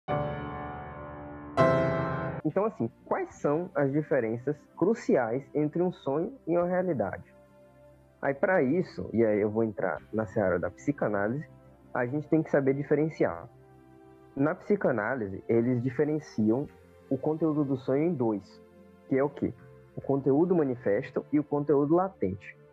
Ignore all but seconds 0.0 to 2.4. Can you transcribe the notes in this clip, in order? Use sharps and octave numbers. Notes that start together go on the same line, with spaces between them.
E1 D2 D3 D5 F#5
F#1 E2 C3 C5 E5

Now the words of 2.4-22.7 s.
então assim, quais são as diferenças cruciais entre um sonho e uma realidade? Aí para isso, e aí eu vou entrar na seara da psicanálise, a gente tem que saber diferenciar. Na psicanálise, eles diferenciam o conteúdo do sonho em dois, que é o quê? O conteúdo manifesto e o conteúdo latente.